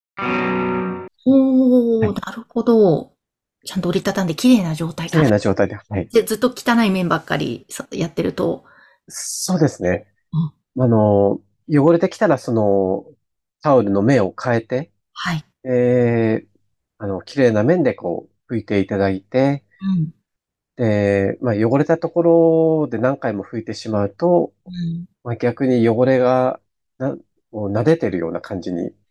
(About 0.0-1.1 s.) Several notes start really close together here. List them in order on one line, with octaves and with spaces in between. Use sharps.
G3 B2 F#3 F#2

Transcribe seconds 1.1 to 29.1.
おー、はいなるほど。ちゃんと折りたたんで綺麗な状態綺麗な状態で。はい。で、ずっと汚い面ばっかりさやってると、そうですね。あの、汚れてきたらそのタオルの目を変えて、はい。えー、あの、綺麗な面でこう拭いていただいて、うん。で、まあ汚れたところで何回も拭いてしまうと、うん。まあ、逆に汚れがな、こう撫でてるような感じに